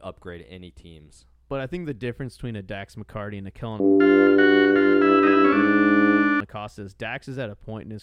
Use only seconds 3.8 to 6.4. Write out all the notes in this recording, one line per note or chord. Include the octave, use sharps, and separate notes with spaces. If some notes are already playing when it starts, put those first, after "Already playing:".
Already playing: G2
F4
F#4
F4
E4
D#4
E4
C#4
G#2 D4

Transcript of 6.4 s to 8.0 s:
Acosta is Dax is at a point in his